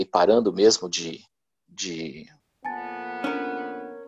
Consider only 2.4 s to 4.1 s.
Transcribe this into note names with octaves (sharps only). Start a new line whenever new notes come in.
F2 A#2 B3 G#5 A5 A6
C#4 D4 A#4